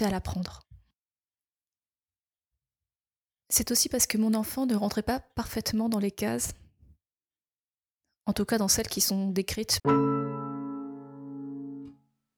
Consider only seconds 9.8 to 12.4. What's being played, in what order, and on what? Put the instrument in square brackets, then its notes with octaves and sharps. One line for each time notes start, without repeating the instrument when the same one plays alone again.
[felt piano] C#3 A3 B5 E6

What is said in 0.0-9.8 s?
à l'apprendre. C'est aussi parce que mon enfant ne rentrait pas parfaitement dans les cases, en tout cas dans celles qui sont décrites